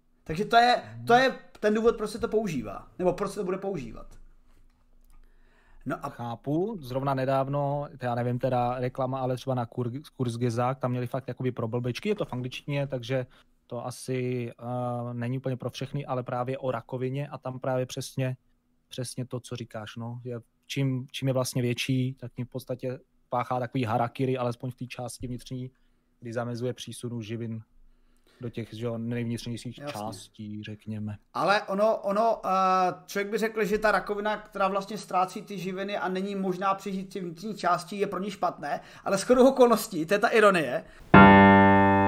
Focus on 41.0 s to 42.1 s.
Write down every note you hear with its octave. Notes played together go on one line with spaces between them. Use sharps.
G2